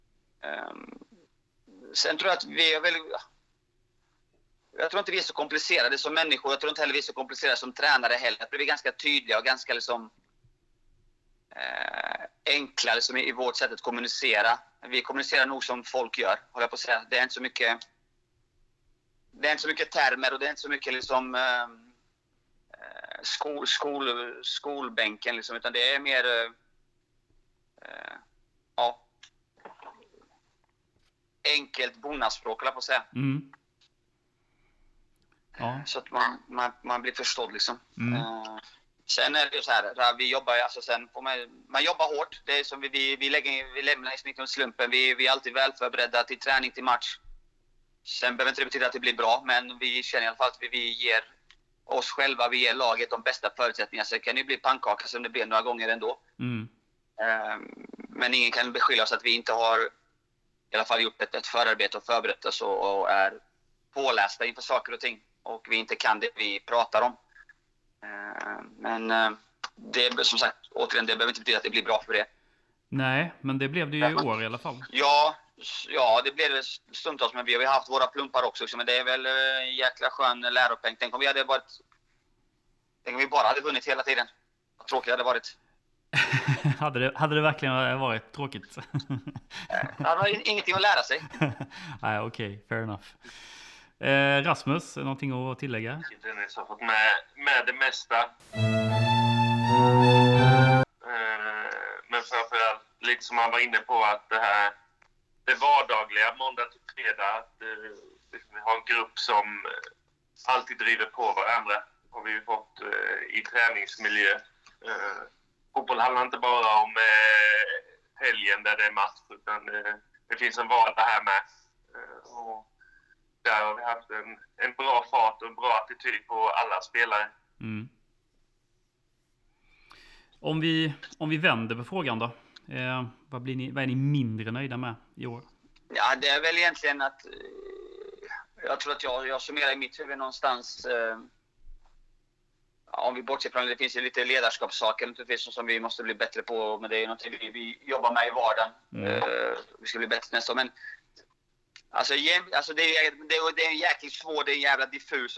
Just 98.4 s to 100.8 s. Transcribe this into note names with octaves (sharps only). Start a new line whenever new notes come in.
A2 E5
A#2 A5
B2 A#5
A5
C3 G5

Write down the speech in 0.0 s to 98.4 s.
um, sen tror jag att vi är väl... Jag tror inte vi är så komplicerade som människor. Jag tror inte heller vi är så komplicerade som tränare heller. Jag tror vi är ganska tydliga och ganska liksom, eh, enkla liksom, i, vårt sätt att kommunicera. Vi kommunicerar nog som folk gör, håller jag på att säga. Det är inte så mycket... Det är inte så mycket termer och det är inte så mycket liksom... eh, skol, skol, skolbänken liksom, utan det är mer... eh, eh, ja. Enkelt bonnaspråk, på att säga. Mm. Ja. Så att man, man, man blir förstådd liksom. Mm. Eh, sen är det ju så här, vi jobbar alltså sen får man, man jobbar hårt. Det är som vi, vi, vi, lägger, vi lämnar liksom inte slumpen. Vi, vi är alltid väl förberedda till träning, till match. Sen behöver inte det betyda att det blir bra, men vi känner i alla fall att vi, vi ger oss själva, vi ger laget de bästa förutsättningarna. Sen kan det ju bli pannkaka som det blev några gånger ändå. Mm. Eh, Men ingen kan beskylla oss att vi inte har i alla fall gjort ett, ett förarbete och förberett oss och, och är pålästa inför saker och ting. Och vi inte kan det vi pratar om. Eh, Men eh, det, som sagt, återigen, det behöver inte betyda att det blir bra för det. Nej, men det blev det ju i år i alla fall. Ja, ja det blev det stundtals, men vi har haft våra plumpar också. liksom, Men det är väl eh, en jäkla skön läropeng. Tänk om vi hade varit... Tänk om vi bara hade vunnit hela tiden. Vad tråkigt det hade varit. hade, det, hade det verkligen varit tråkigt? Det hade varit ingenting att lära sig. Nej, okej. fair enough. Eh, Rasmus, någonting att tillägga? Dennis har fått med, med det mesta.